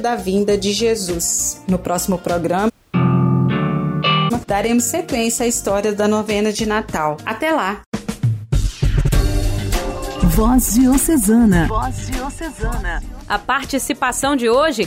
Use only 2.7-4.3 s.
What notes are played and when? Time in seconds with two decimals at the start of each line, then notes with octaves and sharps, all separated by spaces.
2.94 C2 F#2 C3 F3
3.50 D#2 G#2 D3 F#3 A3
4.04 D#3 G3 C5 D5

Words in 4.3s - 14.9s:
daremos sequência à história da novena de Natal. Até lá! Voz Diocesana. Voz Diocesana. A participação de hoje